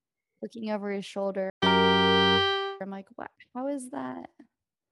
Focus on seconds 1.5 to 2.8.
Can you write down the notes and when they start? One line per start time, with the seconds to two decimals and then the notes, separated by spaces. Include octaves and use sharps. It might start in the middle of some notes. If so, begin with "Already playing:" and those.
1.63 F#2 G4 A#4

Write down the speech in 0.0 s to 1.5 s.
looking over his shoulder.